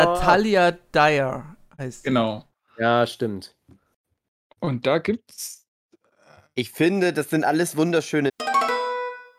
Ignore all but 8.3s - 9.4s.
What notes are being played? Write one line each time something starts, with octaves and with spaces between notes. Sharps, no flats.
D#5
G5
C#6
E5
B4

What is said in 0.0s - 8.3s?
Natalia Dyer heißt sie. Genau. Ja, stimmt. Und da gibt's. Ich finde, das sind alles wunderschöne